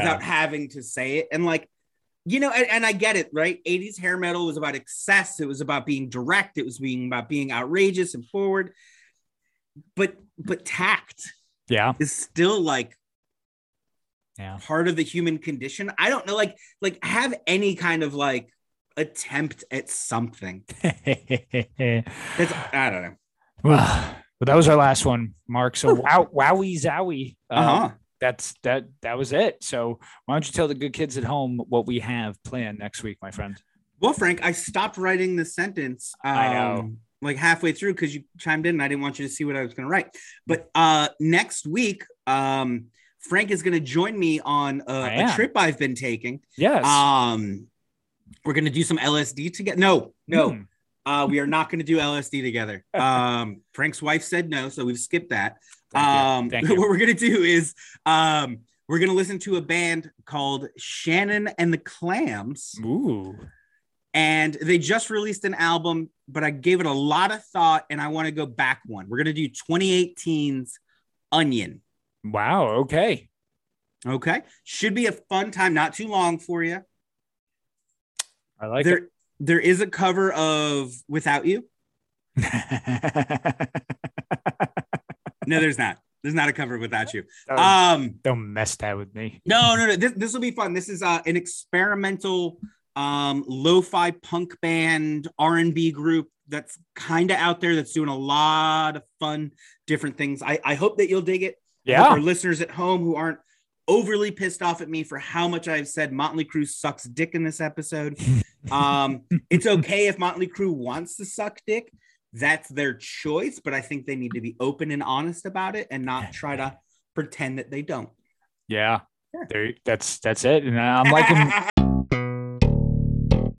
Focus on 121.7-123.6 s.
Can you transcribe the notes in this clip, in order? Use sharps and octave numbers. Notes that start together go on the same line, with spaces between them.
C2
B2
D1
D#1